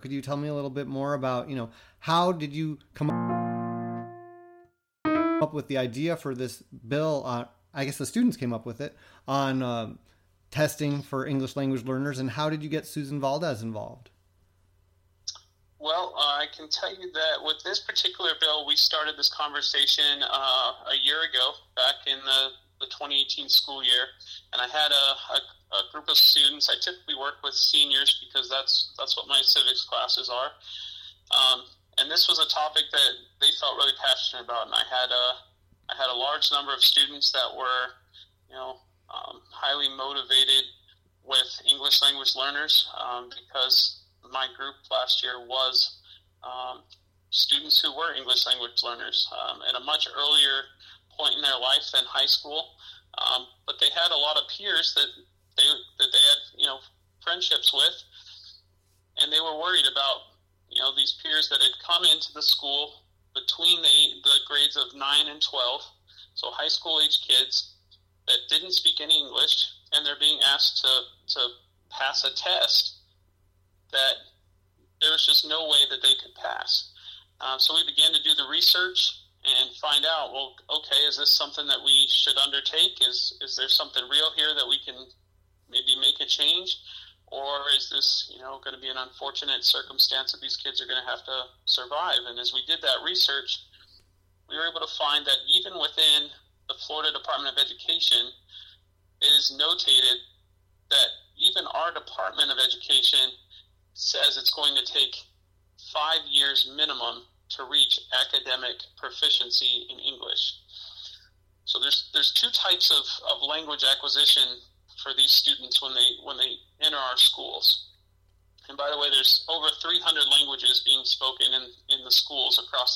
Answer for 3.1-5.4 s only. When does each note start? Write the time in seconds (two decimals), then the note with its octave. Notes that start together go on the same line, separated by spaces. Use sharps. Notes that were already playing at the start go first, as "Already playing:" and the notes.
Already playing: A#2 F3
3.29 F4
5.05 D#4
5.15 E4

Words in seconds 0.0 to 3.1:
Could you tell me a little bit more about, you know, how did you come